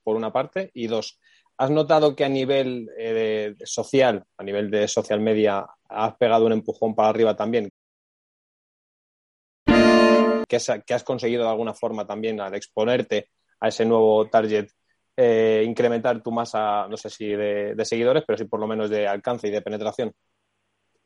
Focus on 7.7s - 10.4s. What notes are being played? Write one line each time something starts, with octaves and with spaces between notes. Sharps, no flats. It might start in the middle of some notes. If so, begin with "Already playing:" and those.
A3 A#3 D4 F4 D5 D#5